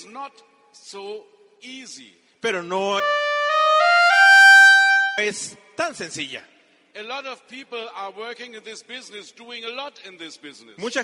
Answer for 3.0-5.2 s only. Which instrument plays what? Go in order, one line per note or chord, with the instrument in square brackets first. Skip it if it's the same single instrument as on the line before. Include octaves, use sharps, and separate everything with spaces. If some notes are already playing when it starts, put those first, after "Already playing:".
Already playing: [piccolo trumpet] D5
D#5
F5
G5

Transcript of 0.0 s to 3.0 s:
not so easy. pero no